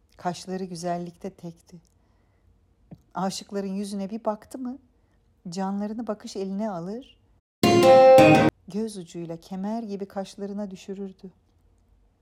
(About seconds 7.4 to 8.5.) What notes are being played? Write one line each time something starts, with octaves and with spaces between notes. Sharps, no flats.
F4
C4
D#3
D#2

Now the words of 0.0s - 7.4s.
Kaşları güzellikte tekti. Aşıkların yüzüne bir baktı mı canlarını bakış eline alır,